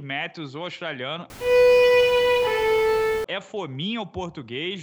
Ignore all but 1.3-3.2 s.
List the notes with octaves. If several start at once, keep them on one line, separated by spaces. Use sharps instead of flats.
B4
A4